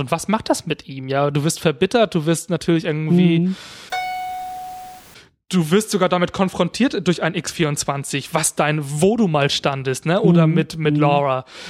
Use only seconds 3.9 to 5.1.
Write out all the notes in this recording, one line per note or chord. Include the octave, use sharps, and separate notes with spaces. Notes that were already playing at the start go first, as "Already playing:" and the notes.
F#5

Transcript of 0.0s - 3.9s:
Und was macht das mit ihm? Ja, du wirst verbittert, du wirst natürlich irgendwie, Mhm.